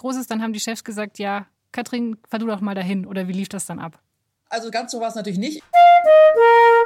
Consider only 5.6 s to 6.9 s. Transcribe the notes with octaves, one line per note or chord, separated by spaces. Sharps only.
F5
D#5
A#4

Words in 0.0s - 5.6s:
Großes, dann haben die Chefs gesagt, ja, Katrin, fahr du doch mal dahin. Oder wie lief das dann ab? Also ganz so war es natürlich nicht.